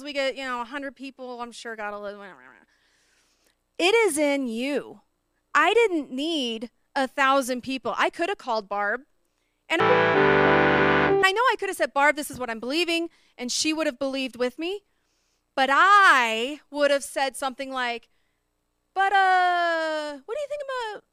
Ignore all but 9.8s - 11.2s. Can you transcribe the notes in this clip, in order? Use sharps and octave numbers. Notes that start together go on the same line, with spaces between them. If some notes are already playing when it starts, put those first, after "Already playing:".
Already playing: A2 E3 G3 E4 G4 A4
B4
D2 D3 G3 B3 G4
E4
G4
G4